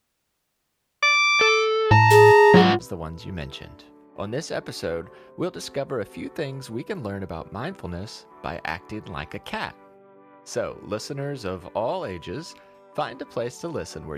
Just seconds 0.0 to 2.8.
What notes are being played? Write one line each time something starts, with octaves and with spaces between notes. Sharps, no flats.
D6
A4
A2 A5 A#5
G#4
G#2 F#3 F4 F#5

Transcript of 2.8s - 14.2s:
as the ones you mentioned. On this episode, we'll discover a few things we can learn about mindfulness by acting like a cat. So, listeners of all ages, find a place to listen where